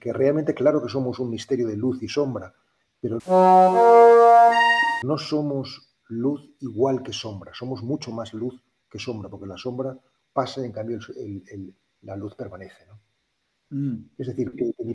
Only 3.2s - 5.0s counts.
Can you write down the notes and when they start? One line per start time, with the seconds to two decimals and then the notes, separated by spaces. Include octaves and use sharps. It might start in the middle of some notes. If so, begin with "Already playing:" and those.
3.28 F#3
3.74 A#3
4.51 A#5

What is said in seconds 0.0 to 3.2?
que, realmente claro que somos un misterio de luz y sombra, pero